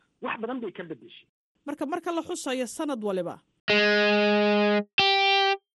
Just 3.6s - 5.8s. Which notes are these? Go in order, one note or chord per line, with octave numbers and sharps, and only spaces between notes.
G#3
G4